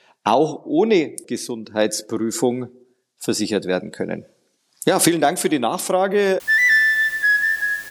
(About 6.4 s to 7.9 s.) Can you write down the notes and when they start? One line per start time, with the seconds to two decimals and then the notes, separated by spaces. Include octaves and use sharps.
6.48 A6
6.58 B6
6.69 A6
7.23 G#6
7.42 A6
7.61 G#6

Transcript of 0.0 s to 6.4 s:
auch ohne Gesundheitsprüfung versichert werden können. Ja, vielen Dank für die Nachfrage.